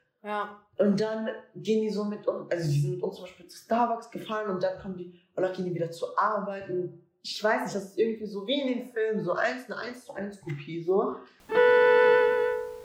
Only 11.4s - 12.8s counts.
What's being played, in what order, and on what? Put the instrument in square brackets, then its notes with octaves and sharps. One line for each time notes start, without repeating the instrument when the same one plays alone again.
[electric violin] A4 B4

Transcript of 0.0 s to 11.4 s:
Ja. Und dann gehen die so mit uns, also die sind mit uns zum Beispiel zu Starbucks gefahren und dann kommen die, und dann gehen die wieder zur Arbeit und ich weiß nicht, das ist irgendwie so wie in den Filmen, so eins, eine eins zu eins Kopie, so.